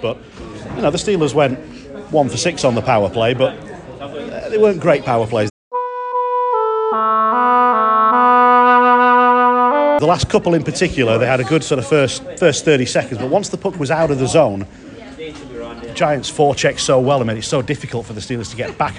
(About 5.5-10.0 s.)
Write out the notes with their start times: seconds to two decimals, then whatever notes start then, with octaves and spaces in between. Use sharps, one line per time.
5.73 B4
6.13 B4
6.54 A4
6.93 A3
7.33 B3
7.73 A3
8.12 B3
9.72 D4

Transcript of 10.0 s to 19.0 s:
The last couple in particular, they had a good sort of first first thirty seconds, but once the puck was out of the zone. Giants forechecked so well and made it so difficult for the Steelers to get back